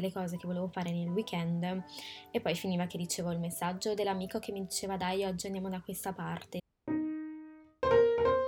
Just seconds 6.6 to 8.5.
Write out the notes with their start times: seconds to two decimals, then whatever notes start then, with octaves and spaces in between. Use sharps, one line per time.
6.88 D#4
7.83 C5
7.91 A#4
8.18 A#4
8.25 C5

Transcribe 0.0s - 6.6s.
le cose che volevo fare nel weekend e poi finiva che ricevo il messaggio dell'amico che mi diceva dai oggi andiamo da questa parte,